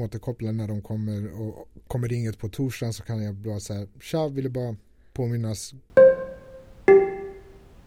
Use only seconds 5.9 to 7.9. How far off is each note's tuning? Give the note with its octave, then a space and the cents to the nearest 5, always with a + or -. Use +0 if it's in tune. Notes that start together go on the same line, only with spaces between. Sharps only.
C5 +15
G4 -5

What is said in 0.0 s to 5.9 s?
återkoppla när de kommer. Och kommer det inget på torsdagen så kan jag bara säga, tja, ville bara påminnas,